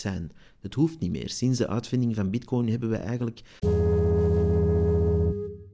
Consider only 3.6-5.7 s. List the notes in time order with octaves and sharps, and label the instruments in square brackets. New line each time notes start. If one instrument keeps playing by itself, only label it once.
[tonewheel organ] E2 G2 [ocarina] G#4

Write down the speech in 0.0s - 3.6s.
zijn. Het hoeft niet meer. Sinds de uitvinding van Bitcoin hebben we eigenlijk